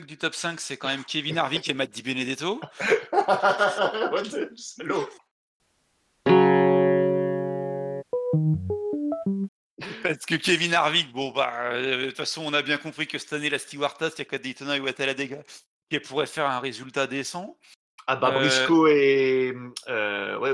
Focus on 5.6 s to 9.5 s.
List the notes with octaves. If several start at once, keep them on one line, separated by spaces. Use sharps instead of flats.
C#3 F#3
B4
D#3
F#2
G#4
D4
E5
G3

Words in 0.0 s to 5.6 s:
du top 5, c'est quand même Kevin Harvick et Matt Di Benedetto. What the salaud.